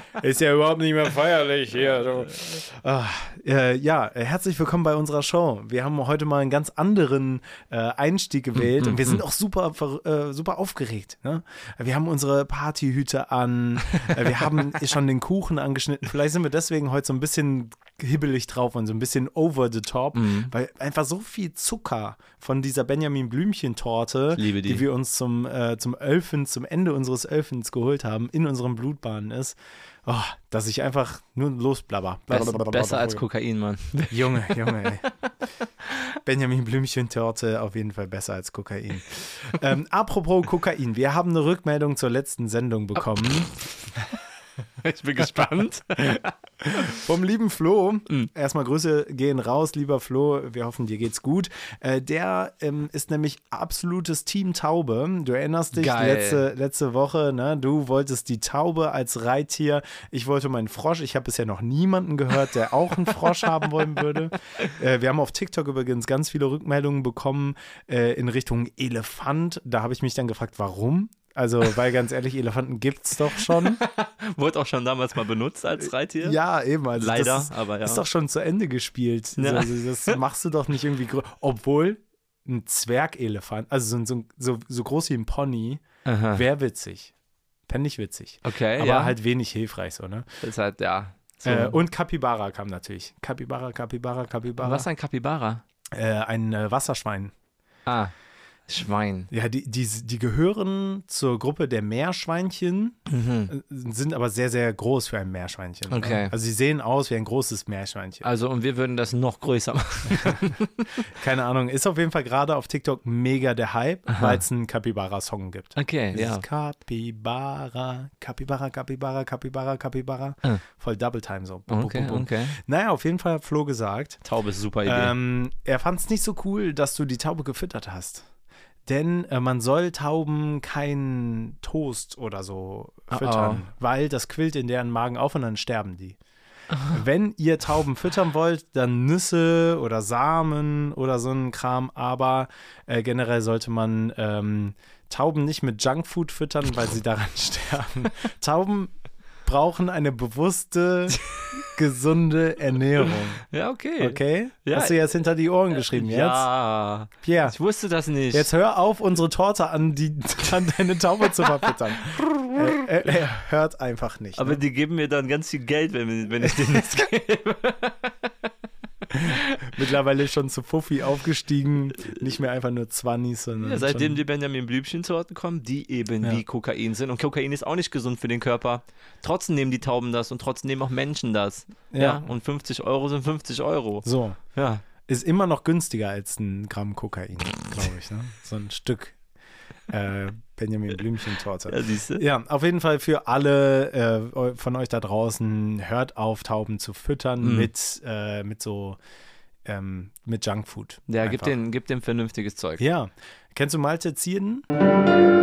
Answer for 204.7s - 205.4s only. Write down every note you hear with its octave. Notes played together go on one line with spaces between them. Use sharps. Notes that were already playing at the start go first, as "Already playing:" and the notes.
Already playing: D3
G3
F4